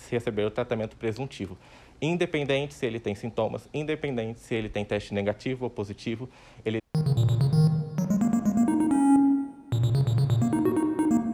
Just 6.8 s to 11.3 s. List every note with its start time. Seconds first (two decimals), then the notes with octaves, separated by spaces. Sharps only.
6.95 D#3
7.06 C#3
7.17 A#2
7.29 A#2
7.41 C#3
7.53 D#3
7.98 F#3
8.10 G#3
8.21 A#3
8.33 A#3
8.45 G#3
8.57 A#3
8.68 D#4
8.80 D#4
8.91 C#4
9.72 A#2
9.83 A#2
9.95 C#3
10.07 A#2
10.18 C#3
10.30 A#2
10.42 A#3
10.53 D#4
10.65 F#4
10.77 D#4
10.99 D#4
11.11 A#3